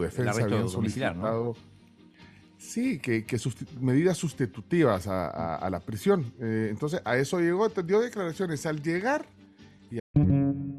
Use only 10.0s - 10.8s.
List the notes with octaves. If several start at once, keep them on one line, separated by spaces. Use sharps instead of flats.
D3
F#2
C#3